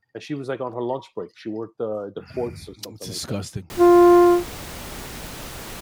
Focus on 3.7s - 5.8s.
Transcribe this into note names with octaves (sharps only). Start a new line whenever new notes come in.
F4